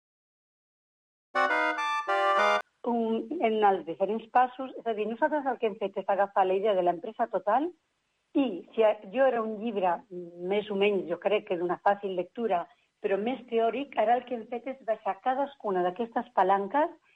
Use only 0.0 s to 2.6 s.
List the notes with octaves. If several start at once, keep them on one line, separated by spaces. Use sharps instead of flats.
C4 F#4 D5 F#5
D#4 B4 F5
A5 D6
F4 G4 D5
G#3 B4 D#5 F5 A#5 D6